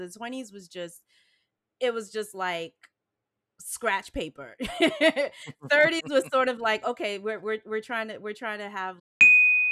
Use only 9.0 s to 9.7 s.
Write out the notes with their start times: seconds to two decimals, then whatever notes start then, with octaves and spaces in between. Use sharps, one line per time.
9.21 D#7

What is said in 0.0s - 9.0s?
The 20s was just it was just like scratch paper. 30s was sort of like, okay, we're we're we're trying to we're trying to have